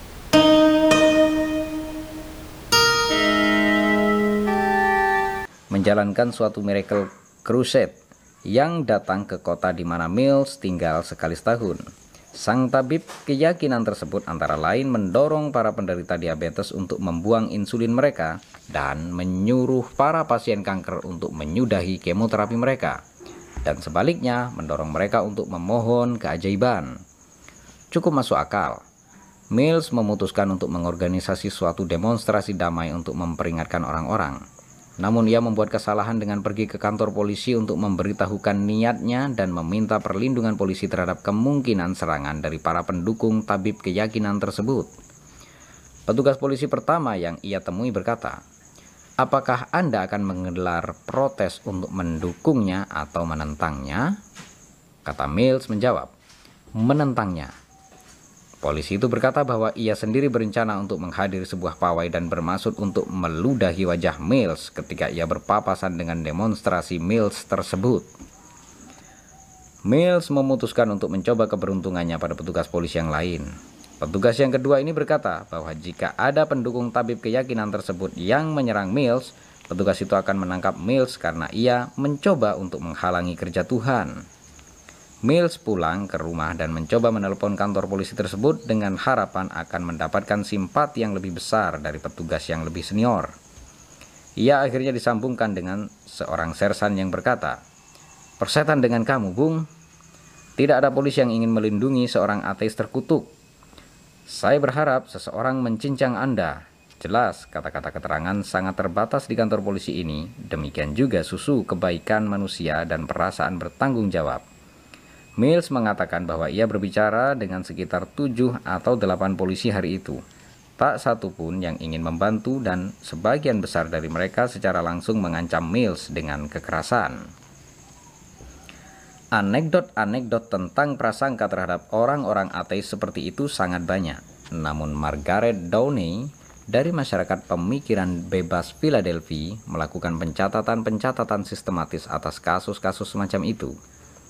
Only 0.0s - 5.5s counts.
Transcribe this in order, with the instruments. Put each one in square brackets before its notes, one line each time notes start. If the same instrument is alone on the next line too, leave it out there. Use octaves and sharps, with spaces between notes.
[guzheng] D#4
D#5
[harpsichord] A#4 [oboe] D#6
[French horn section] G#3 [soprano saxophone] D#4 [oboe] E5
[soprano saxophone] G4 [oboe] A5